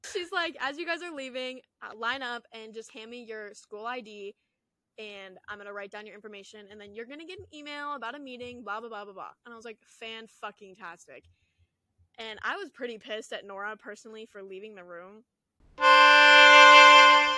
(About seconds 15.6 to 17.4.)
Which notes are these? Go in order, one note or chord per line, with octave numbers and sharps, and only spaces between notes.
D4 C5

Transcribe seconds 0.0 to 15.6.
she's like, as you guys are leaving, uh, line up and just hand me your school ID and I'm gonna write down your information and then you're gonna get an email about a meeting, blah blah blah blah blah. And I was like, fan fucking tastic. And I was pretty pissed at Nora personally for leaving the room.